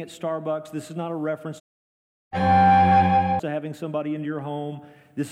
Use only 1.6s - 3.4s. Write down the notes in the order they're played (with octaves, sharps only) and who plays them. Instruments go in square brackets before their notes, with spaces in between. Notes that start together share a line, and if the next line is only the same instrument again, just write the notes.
[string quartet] F#2 C4 G#5 [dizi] G5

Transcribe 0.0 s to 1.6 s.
at Starbucks. This is not a reference